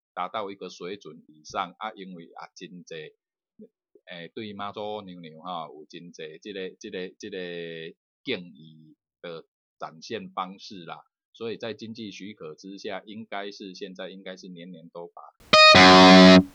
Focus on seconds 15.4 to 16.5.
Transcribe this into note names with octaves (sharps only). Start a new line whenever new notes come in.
D#5
F#2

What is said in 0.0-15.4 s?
达到一个水准以上啊，因为啊真济，诶、欸，对妈祖娘娘哈有真济，这个这个这个敬意的展现方式啦，所以在经济许可之下，应该是现在应该是年年都把